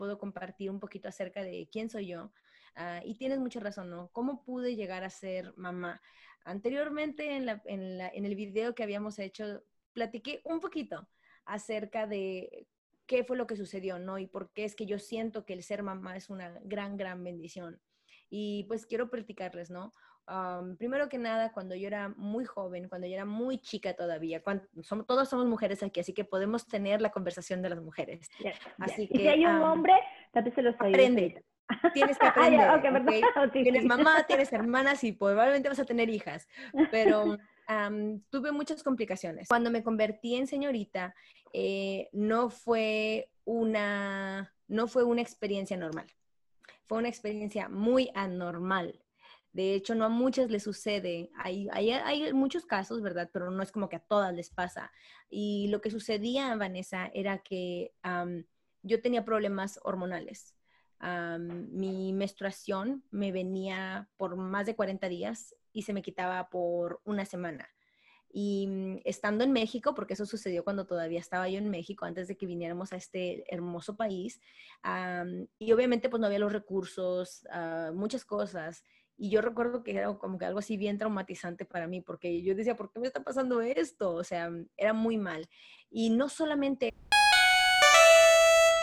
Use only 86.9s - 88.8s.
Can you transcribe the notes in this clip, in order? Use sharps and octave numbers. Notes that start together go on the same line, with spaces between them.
G#5
F#5
D5
E5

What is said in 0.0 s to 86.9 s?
puedo compartir un poquito acerca de quién soy yo. Ah, y tienes mucha razón, ¿no? ¿Cómo pude llegar a ser mamá? Anteriormente en, la, en, la, en el video que habíamos hecho, platiqué un poquito acerca de qué fue lo que sucedió, ¿no? Y por qué es que yo siento que el ser mamá es una gran, gran bendición. Y pues quiero platicarles, ¿no? primero que nada, cuando yo era muy joven, cuando yo era muy chica todavía, cuando, somos, todos somos mujeres aquí, así que podemos tener la conversación de las mujeres. Así que, si hay un hombre, tal vez se los Aprende. Tienes que aprender. Tienes mamá, tienes hermanas y probablemente vas a tener hijas, pero tuve muchas complicaciones. Cuando me convertí en señorita, eh, no fue una, no fue una experiencia normal fue una experiencia muy anormal. De hecho, no a muchas les sucede. Hay, hay, muchos casos, ¿verdad? Pero no es como que a todas les pasa. Y lo que sucedía, Vanessa, era que yo tenía problemas hormonales. mi menstruación me venía por más de 40 días y se me quitaba por una semana. Y mm, estando en México, porque eso sucedió cuando todavía estaba yo en México, antes de que viniéramos a este hermoso país, y obviamente pues no había los recursos, ah, muchas cosas. Y yo recuerdo que era como que algo así bien traumatizante para mí, porque yo decía, ¿por qué me está pasando esto? O sea, era muy mal. Y no solamente